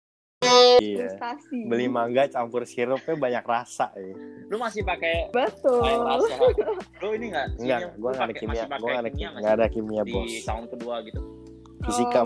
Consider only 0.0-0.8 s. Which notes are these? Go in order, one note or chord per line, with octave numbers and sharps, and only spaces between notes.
B3